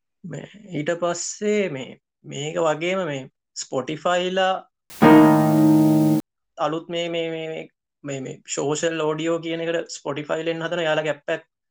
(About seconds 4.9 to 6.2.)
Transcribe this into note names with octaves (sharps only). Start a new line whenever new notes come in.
A2 D#3 A#3 D#4